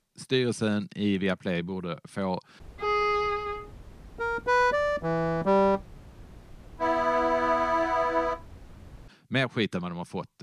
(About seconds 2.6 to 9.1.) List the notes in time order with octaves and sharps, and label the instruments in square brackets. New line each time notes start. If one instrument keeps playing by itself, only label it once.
[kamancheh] G#4
[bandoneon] A#4
B4
D5
E3
G3
[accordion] B3 E4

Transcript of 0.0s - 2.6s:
styrelsen i Viaplay borde få